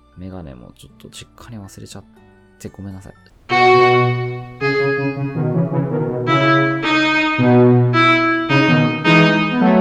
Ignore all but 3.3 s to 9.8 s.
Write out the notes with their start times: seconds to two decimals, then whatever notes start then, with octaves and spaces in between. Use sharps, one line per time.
3.50 B2 F#4
3.74 B2
4.61 C#3 G#4
4.79 C#3
4.98 C#3
5.16 C#3
5.35 B2 D#3
5.53 C#3 E3
5.71 C#3 E3
5.90 B2 D#3
6.09 B2
6.27 C#3 E4
6.83 D#4
7.38 B2
7.94 E4
8.49 C#3 D#4
8.68 B2 D#3
9.05 E3 G#3 D#4
9.51 B3
9.60 F#3 A3